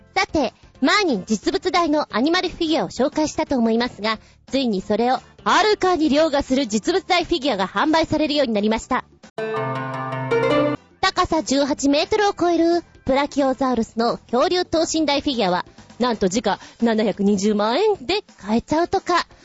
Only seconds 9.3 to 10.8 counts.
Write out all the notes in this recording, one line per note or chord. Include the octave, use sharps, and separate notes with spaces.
A3
C3
C3
C3
C3
C3 A#4
C5
D4 D5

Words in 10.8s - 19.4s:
高さ18メートルを超えるプラキオザウルスの恐竜等身大フィギュアは、なんと時価720万円で買えちゃうとか。